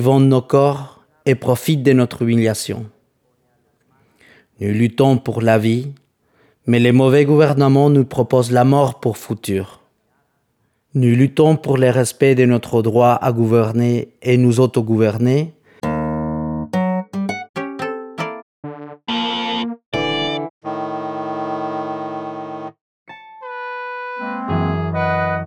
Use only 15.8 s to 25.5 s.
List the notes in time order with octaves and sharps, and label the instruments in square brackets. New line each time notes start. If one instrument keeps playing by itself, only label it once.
[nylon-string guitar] D#2
F#3
G3
F#5
[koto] C#4 G4 C#5
C4 A4
A#3 E4 A4 A#4 D5 F5
[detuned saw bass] D3
[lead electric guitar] F2 F3 [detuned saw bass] A#3
[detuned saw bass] D#1 [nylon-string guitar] D3 [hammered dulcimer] E3 [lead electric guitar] D5
[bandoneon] A2 D#3
[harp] A5 C#7
[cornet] B4
[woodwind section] G#3 A#3 C4
[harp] F#2 E3 [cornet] G#4
[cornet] B4 [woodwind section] D#5 F#5